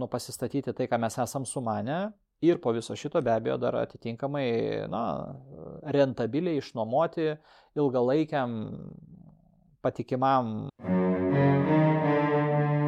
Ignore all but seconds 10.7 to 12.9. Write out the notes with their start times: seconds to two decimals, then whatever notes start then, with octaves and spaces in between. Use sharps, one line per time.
10.83 F#2
11.30 C#3
11.64 D#3
12.02 D3
12.54 D3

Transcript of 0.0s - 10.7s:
nu, pasistatyti tai, ką mes esam sumanę, Ir po viso šito be abejo dar atitinkamai na, rentabiliai išnuomoti ilgalaikiam patikimam